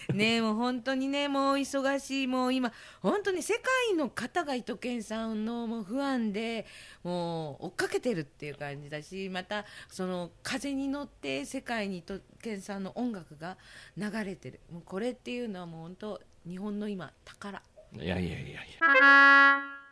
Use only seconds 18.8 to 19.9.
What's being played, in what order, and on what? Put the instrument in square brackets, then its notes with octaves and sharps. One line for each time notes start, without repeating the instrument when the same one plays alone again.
[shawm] E4
C#4
C5
C#4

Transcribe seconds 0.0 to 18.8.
ねもう本当にね、もう忙しい、もう今、本当に世界の方が伊藤健さんのもう不安で、もう追っかけてるっていう感じだし、また、その風に乗って世界に伊藤健さんの音楽が流れてる。もうこれっていうのはもう本当、日本の今、宝。いやいやいやいや。